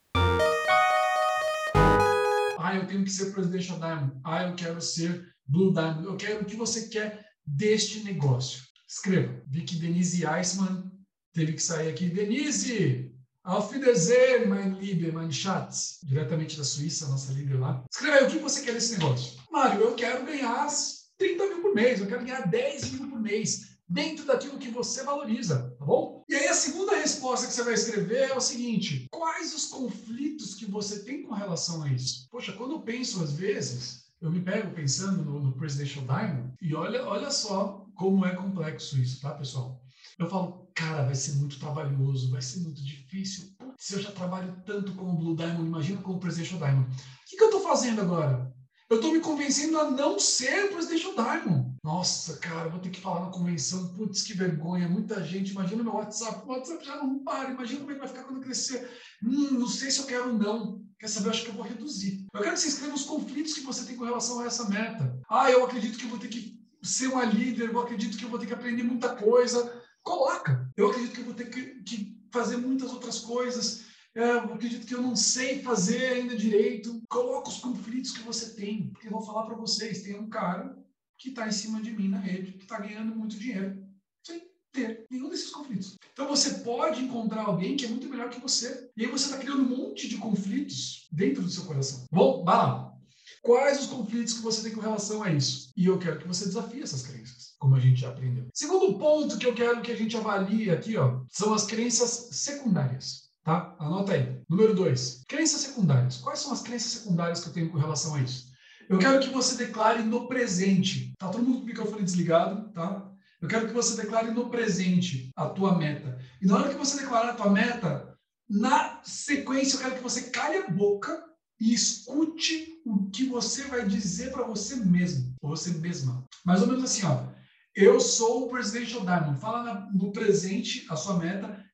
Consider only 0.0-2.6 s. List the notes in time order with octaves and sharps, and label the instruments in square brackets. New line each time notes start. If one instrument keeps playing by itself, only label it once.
[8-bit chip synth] F2 [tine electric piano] A#4 D6
[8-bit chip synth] D#5
[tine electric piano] F#5 C#6 D#6
[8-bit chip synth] G1 G2 D#3 [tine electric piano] G#4 B4
[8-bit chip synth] G#5